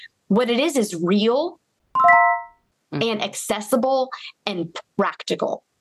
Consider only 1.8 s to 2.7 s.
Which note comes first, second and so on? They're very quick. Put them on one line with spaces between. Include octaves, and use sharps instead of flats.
C6 E6 F5 B6 A#5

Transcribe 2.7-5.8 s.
Mhm. and accessible and practical.